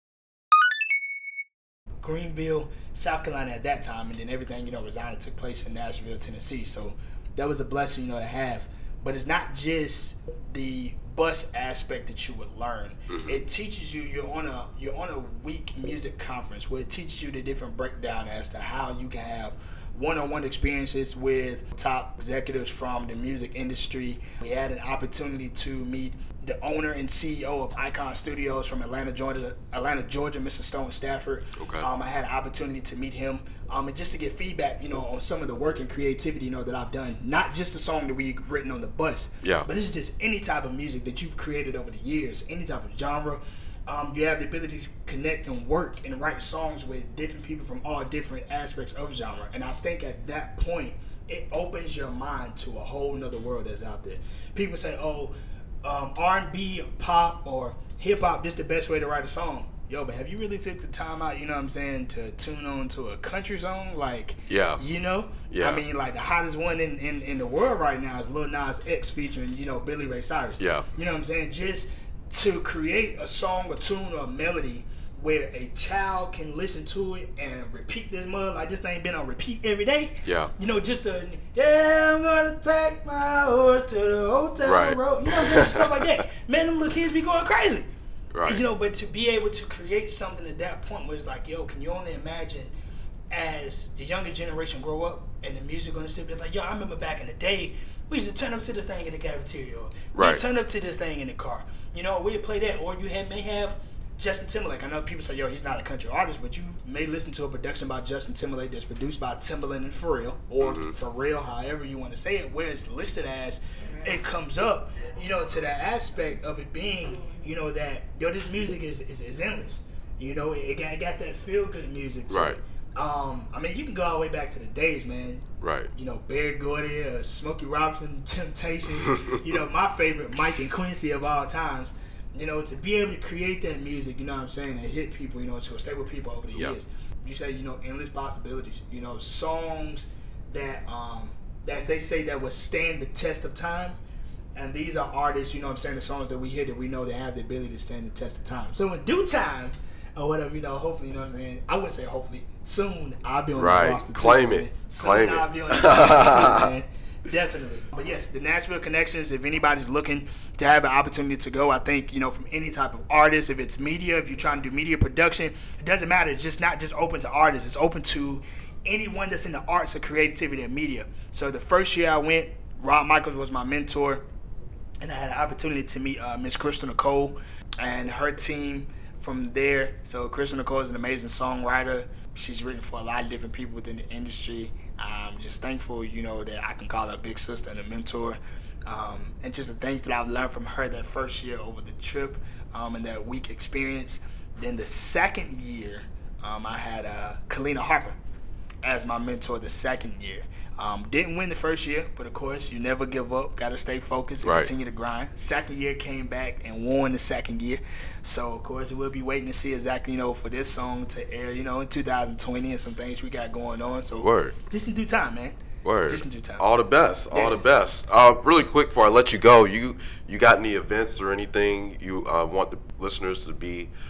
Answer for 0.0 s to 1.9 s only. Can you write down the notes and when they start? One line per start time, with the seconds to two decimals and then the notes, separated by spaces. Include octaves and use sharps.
0.52 D#6
0.62 F#6
0.71 A6
0.81 E7
0.90 C#7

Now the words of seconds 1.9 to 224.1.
Greenville, South Carolina at that time, and then everything you know resigning took place in Nashville, Tennessee. So that was a blessing, you know, to have. But it's not just the bus aspect that you would learn. Mm-hmm. It teaches you you're on a you're on a week music conference where it teaches you the different breakdown as to how you can have one-on-one experiences with top executives from the music industry. We had an opportunity to meet the owner and CEO of Icon Studios from Atlanta, Georgia. Atlanta, Georgia, Mr. Stone Stafford. Okay. Um, I had an opportunity to meet him, um, and just to get feedback, you know, on some of the work and creativity, you know, that I've done. Not just the song that we've written on the bus. Yeah. But this is just any type of music that you've created over the years, any type of genre. Um, you have the ability to connect and work and write songs with different people from all different aspects of genre. And I think at that point, it opens your mind to a whole nother world that's out there. People say, "Oh, um, R&B, pop, or hip hop, just the best way to write a song. Yo, but have you really took the time out, you know what I'm saying, to tune on to a country song? Like, yeah, you know? Yeah. I mean, like, the hottest one in, in, in the world right now is Lil Nas X featuring, you know, Billy Ray Cyrus. Yeah. You know what I'm saying? Just to create a song, a tune, or a melody where a child can listen to it and repeat this mother like this thing been on repeat every day. Yeah. You know, just the yeah, I'm gonna take my horse to the hotel right. road. You know what I'm saying? Stuff like that. Man, them little kids be going crazy. Right. You know, but to be able to create something at that point where it's like, yo, can you only imagine as the younger generation grow up and the music gonna still be like, yo, I remember back in the day, we used to turn up to this thing in the cafeteria. Or right. Turn up to this thing in the car. You know, we'd play that. Or you may have Justin Timberlake. I know people say, yo, he's not a country artist, but you may listen to a production by Justin Timberlake that's produced by Timbaland and Pharrell, or mm-hmm. Pharrell, however you want to say it, where it's listed as, it comes up, you know, to that aspect of it being, you know, that, yo, this music is, is, is endless. You know, it, it got, it got that feel good music right. It. Um, I mean, you can go all the way back to the days, man. Right. You know, Berry Gordy, uh, Smokey Robinson, Temptations. you know, my favorite, Mike and Quincy of all times you know, to be able to create that music, you know what I'm saying, and hit people, you know, to stay with people over the yep. years. You say, you know, endless possibilities. You know, songs that, um, that they say that would stand the test of time. And these are artists, you know what I'm saying, the songs that we hear that we know they have the ability to stand the test of time. So in due time, or whatever, you know, hopefully, you know what I'm saying. I wouldn't say hopefully. Soon I'll be on right. the roster. Claim too, it. Man. Soon Claim I'll it. be on the roster too, man. Definitely. But yes, the Nashville Connections, if anybody's looking to have an opportunity to go, I think, you know, from any type of artist, if it's media, if you're trying to do media production, it doesn't matter. It's just not just open to artists, it's open to anyone that's in the arts or creativity and media. So the first year I went, Rod Michaels was my mentor, and I had an opportunity to meet uh, Miss Crystal Nicole and her team from there. So Crystal Nicole is an amazing songwriter. She's written for a lot of different people within the industry. I'm just thankful, you know, that I can call her a big sister and a mentor. Um, and just the things that I've learned from her that first year over the trip um, and that week experience. Then the second year, um, I had uh, Kaleena Harper as my mentor the second year. Um, didn't win the first year, but of course, you never give up. Got to stay focused and Right. continue to grind. Second year came back and won the second year. So of course, we'll be waiting to see exactly you know for this song to air. You know, in 2020 and some things we got going on. So Word. just in due time, man. Word. Just in due time. All the best. All Yes. the best. Uh, really quick before I let you go, you you got any events or anything you uh, want the listeners to be